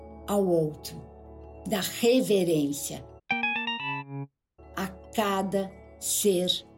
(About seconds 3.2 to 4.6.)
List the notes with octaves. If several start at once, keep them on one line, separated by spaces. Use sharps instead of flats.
A#3 G5
G#5
A#3 A5
A#5
C#3 A5 B5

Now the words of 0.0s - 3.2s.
ao outro da reverência